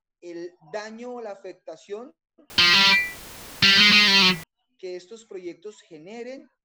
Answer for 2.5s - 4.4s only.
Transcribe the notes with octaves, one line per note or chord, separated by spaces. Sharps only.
F3
G3
G3
G#3
G#3
G3
F#3